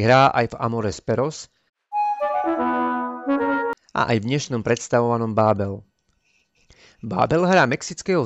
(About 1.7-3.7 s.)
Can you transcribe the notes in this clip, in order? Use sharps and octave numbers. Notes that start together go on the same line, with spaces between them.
G#5
D5
F#5
E4
B3
C#4
A#4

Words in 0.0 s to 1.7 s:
hrá aj v Amores Peros